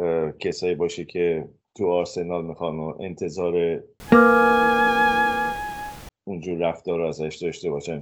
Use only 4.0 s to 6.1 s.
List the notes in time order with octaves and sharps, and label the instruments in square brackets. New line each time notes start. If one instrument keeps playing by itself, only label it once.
[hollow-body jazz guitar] A#3 [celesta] B4 D6 F6 [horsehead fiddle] G#5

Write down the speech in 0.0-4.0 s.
کسایی باشه که تو آرسنال می‌خوان انتظار